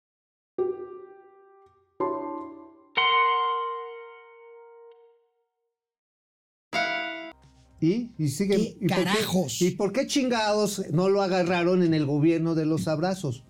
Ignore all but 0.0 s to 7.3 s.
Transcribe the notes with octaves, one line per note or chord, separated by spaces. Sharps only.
G4
D4 E4 G4 C#5 A5 C6
A#4 F#5 C6
E4 F5 F#5